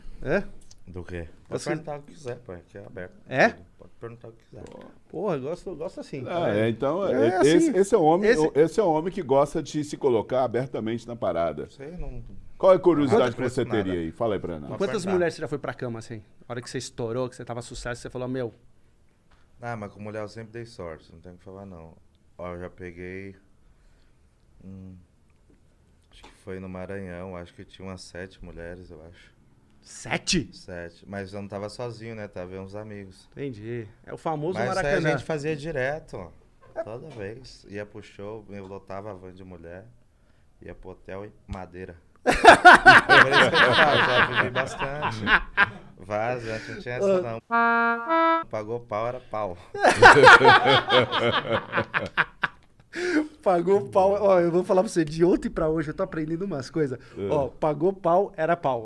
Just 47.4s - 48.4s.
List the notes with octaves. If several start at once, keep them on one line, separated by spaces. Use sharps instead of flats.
A#3
E4